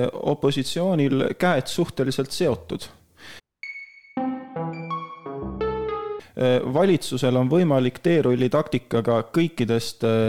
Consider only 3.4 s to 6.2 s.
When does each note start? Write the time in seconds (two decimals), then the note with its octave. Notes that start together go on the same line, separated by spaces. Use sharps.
3.63 C#7
4.17 C4
4.56 E3
4.73 D7
4.90 C#6
5.26 C#3
5.42 C2
5.61 A4
5.88 G#4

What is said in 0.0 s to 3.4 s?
opositsioonil käed suhteliselt seotud